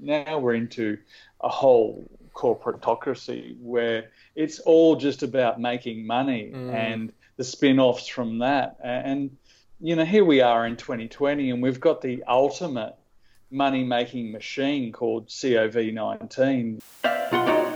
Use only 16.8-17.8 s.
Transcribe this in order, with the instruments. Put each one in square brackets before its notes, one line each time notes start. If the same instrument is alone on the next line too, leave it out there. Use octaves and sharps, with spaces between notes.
[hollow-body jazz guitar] C5 D5 E5 F5
B1 F4 F#5 C6
G#3 D#4 F#4 G4 C#5 D5